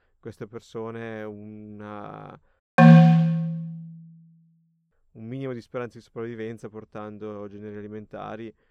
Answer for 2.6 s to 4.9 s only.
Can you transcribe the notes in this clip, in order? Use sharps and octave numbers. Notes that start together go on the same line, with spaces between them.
E3 A#3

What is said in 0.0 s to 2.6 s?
queste persone una,